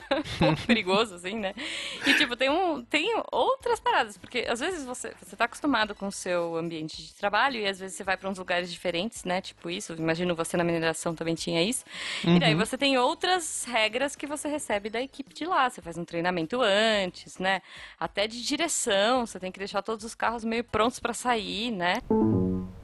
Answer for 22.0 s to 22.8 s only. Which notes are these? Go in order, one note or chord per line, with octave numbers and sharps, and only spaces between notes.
A3
A2
F#2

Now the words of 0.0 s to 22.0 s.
pouco perigoso, assim, né? E, tipo, tem, um, tem outras paradas, porque às vezes você, você tá acostumado com o seu ambiente de trabalho e às vezes você vai pra uns lugares diferentes, né? Tipo isso, imagino você na mineração também tinha isso. E daí você tem outras regras que você recebe da equipe de lá. Você faz um treinamento antes, né? Até de direção, você tem que deixar todos os carros meio prontos pra sair, né?